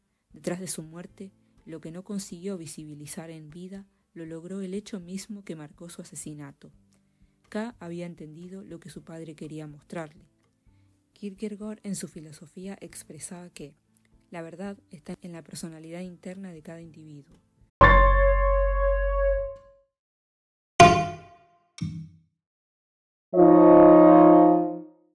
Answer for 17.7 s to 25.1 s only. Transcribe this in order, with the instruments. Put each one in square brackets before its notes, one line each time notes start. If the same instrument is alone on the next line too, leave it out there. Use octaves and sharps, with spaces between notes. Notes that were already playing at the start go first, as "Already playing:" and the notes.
[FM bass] F#1 [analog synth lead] C#5 [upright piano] C6 C#6 A6
[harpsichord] F4
[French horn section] F3 D#4 F4 C#5 D#5